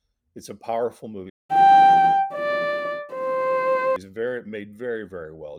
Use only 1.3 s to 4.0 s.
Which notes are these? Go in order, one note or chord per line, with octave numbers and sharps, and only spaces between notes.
G5
D5
C5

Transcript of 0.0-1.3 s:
It's a powerful movie.